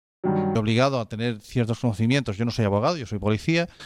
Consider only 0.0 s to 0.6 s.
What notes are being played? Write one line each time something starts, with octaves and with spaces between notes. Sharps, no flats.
G2 D#3 F#3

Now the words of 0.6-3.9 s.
obligado a tener ciertos conocimientos. Yo no soy abogado, yo soy policía